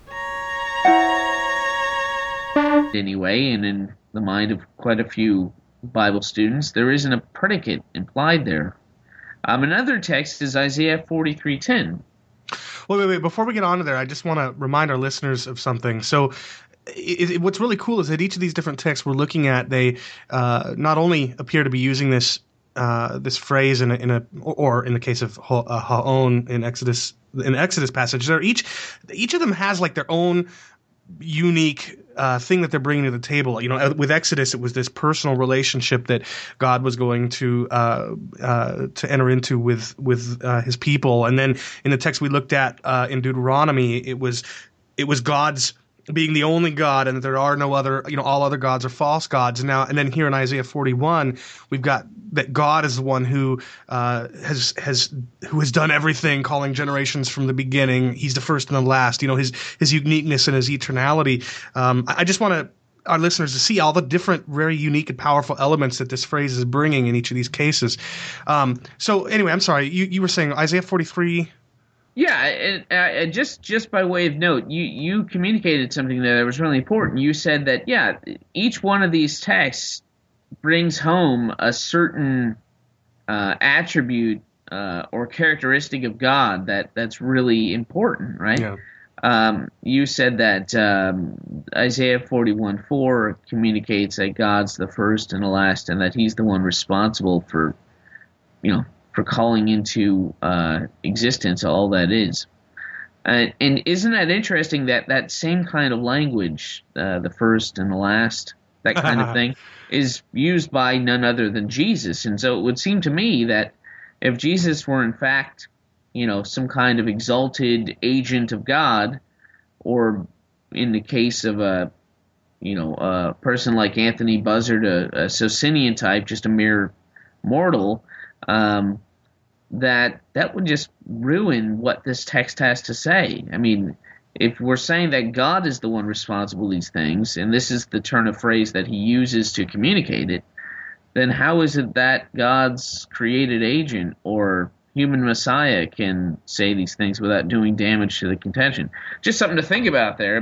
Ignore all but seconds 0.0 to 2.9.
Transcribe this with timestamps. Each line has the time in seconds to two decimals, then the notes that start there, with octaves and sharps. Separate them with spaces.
0.13 C#5 A#5
0.85 E4 C5 F#5
2.56 D4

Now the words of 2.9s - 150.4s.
anyway, and in the mind of quite a few Bible students, there isn't a predicate implied there. Um, another text is Isaiah 43:10. Wait, wait, wait. Before we get on to there, I just want to remind our listeners of something. So, it, it, what's really cool is that each of these different texts we're looking at, they uh, not only appear to be using this uh, this phrase in a, in a, or in the case of uh, Haon in Exodus, in Exodus passage, they're each each of them has like their own unique uh, thing that they're bringing to the table. You know, with Exodus, it was this personal relationship that God was going to uh, uh, to enter into with with uh, His people, and then in the text we looked at uh, in Deuteronomy, it was it was God's being the only God, and that there are no other. You know, all other gods are false gods. And now, and then here in Isaiah 41, we've got that God is the one who uh, has has who has done everything, calling generations from the beginning. He's the first and the last. You know, his his uniqueness and his eternality. Um, I I just want to our listeners to see all the different, very unique and powerful elements that this phrase is bringing in each of these cases. Um, so, anyway, I'm sorry. You you were saying Isaiah 43. Yeah, and, uh, just just by way of note, you you communicated something there that was really important. You said that yeah, each one of these texts brings home a certain uh, attribute uh, or characteristic of God that that's really important, right? Yeah. Um, you said that um, Isaiah 41 4 communicates that God's the first and the last, and that He's the one responsible for, you know, for calling into uh, existence all that is. Uh, and isn't that interesting that that same kind of language, uh, the first and the last, that kind of thing, is used by none other than Jesus? And so it would seem to me that if Jesus were in fact, you know, some kind of exalted agent of God, or in the case of a, you know, a person like Anthony Buzzard, a, a Socinian type, just a mere mortal, um, that that would just ruin what this text has to say. I mean, if we're saying that God is the one responsible for these things, and this is the turn of phrase that he uses to communicate it, then how is it that God's created agent or human Messiah can say these things without doing damage to the contention? Just something to think about there.